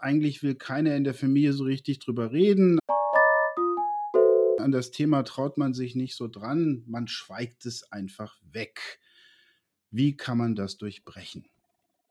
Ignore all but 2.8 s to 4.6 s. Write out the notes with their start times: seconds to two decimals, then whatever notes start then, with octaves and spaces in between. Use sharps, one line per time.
2.89 D5 G#5 A#5 C#6
3.13 C#5 D#5 A#5 B5 D6 A6
3.57 F4 D#6
3.77 G#5
4.14 F#4 A4 B4 C5 E5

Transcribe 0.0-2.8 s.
eigentlich will keiner in der Familie so richtig drüber reden,